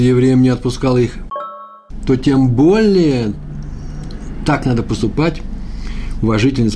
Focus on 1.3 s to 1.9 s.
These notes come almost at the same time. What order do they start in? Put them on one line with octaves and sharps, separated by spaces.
C#6 D5 E6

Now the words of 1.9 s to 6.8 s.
то тем более так надо поступать уважительно, с